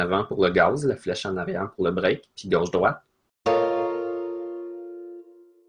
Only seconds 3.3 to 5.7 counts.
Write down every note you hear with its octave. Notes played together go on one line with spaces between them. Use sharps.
F4 A4 A#4 C#5 D#5 F5